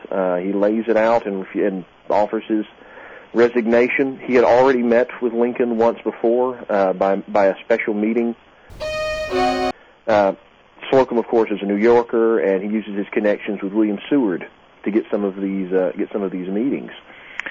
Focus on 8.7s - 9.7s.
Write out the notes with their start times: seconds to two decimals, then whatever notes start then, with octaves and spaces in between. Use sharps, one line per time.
8.81 D#5
9.29 C4 F#4 C#5 D#5 F#5